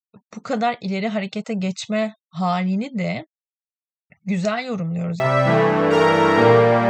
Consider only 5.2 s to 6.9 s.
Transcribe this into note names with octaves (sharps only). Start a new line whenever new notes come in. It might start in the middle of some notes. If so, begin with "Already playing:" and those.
Already playing: C3 G3 E5
G2 E3 A3
A#4 A#5
A#2 G3 A#3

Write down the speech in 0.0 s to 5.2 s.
bu kadar ileri harekete geçme halini de güzel yorumluyoruz.